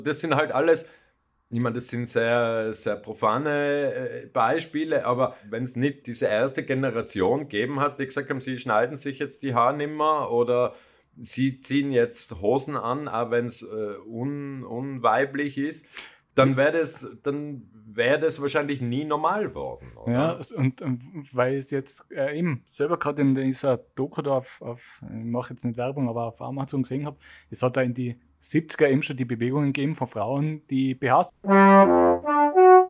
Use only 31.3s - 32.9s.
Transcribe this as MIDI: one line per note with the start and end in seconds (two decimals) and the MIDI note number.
31.47 31.80 55
31.85 32.11 41
32.25 32.44 62
32.55 32.77 66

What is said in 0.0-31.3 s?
Das sind halt alles, ich meine, das sind sehr, sehr profane äh, Beispiele, aber wenn es nicht diese erste Generation gegeben hat, die gesagt haben, sie schneiden sich jetzt die Haare nimmer oder sie ziehen jetzt Hosen an, auch wenn es äh, un, unweiblich ist, dann wäre das, dann wäre das wahrscheinlich nie normal worden, oder? Ja, und ähm, weil es jetzt äh, eben selber gerade in dieser Doku da auf, auf ich mache jetzt nicht Werbung, aber auf Amazon gesehen habe, es hat da in die 70er eben schon die Bewegungen gegeben von Frauen, die BHs